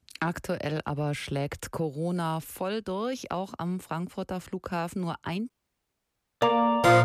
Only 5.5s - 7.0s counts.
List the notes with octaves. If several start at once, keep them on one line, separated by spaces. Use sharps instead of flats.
A#3 D5 A#5 D6
A#2 F3 F4 F5 D#6